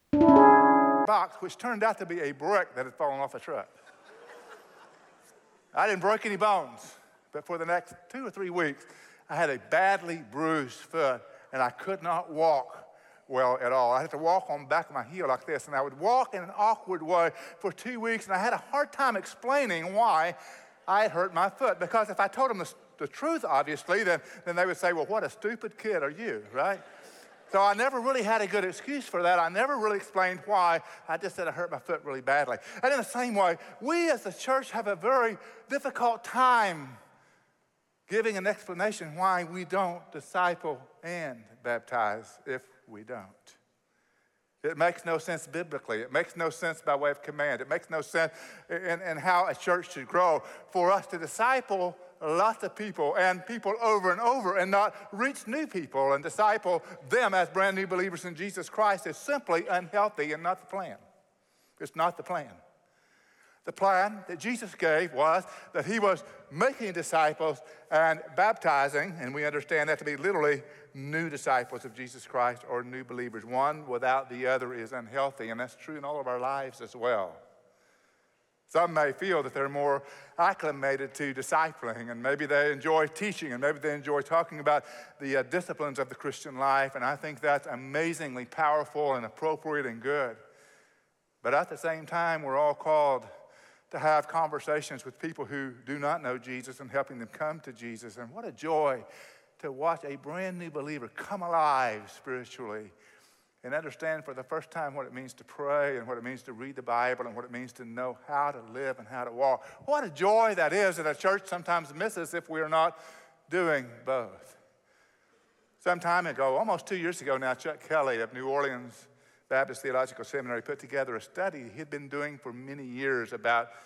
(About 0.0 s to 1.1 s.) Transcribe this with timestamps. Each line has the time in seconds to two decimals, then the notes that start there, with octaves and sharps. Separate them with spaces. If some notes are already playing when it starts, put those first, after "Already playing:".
0.13 D4
0.21 E4
0.28 C#4
0.36 G#4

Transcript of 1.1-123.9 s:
box, which turned out to be a brick that had fallen off a truck. I didn't break any bones, but for the next two or three weeks, I had a badly bruised foot and I could not walk well at all. I had to walk on the back of my heel like this, and I would walk in an awkward way for two weeks, and I had a hard time explaining why I had hurt my foot. Because if I told them the, the truth, obviously, then, then they would say, Well, what a stupid kid are you, right? So I never really had a good excuse for that. I never really explained why. I just said I hurt my foot really badly. And in the same way, we as a church have a very difficult time giving an explanation why we don't disciple and baptize if we don't. It makes no sense biblically. It makes no sense by way of command. It makes no sense in, in how a church should grow. For us to disciple lots of people and people over and over and not reach new people and disciple them as brand new believers in Jesus Christ is simply unhealthy and not the plan. It's not the plan. The plan that Jesus gave was that he was making disciples and baptizing, and we understand that to be literally new disciples of Jesus Christ or new believers. One without the other is unhealthy, and that's true in all of our lives as well. Some may feel that they're more acclimated to discipling, and maybe they enjoy teaching, and maybe they enjoy talking about the uh, disciplines of the Christian life, and I think that's amazingly powerful and appropriate and good. But at the same time, we're all called to have conversations with people who do not know Jesus and helping them come to Jesus. And what a joy to watch a brand new believer come alive spiritually and understand for the first time what it means to pray and what it means to read the Bible and what it means to know how to live and how to walk. What a joy that is that a church sometimes misses if we are not doing both. Some time ago, almost two years ago now, Chuck Kelly of New Orleans Baptist Theological Seminary put together a study he'd been doing for many years about